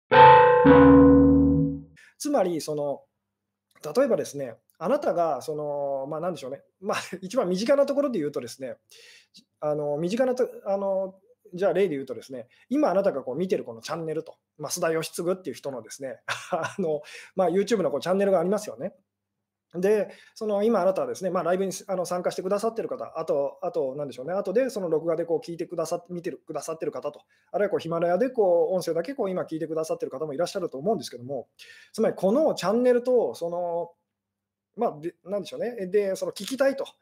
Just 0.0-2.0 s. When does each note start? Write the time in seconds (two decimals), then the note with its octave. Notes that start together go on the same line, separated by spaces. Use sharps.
0.12 A4 B4 C5 G5 A5
0.64 D#2 C#4 B4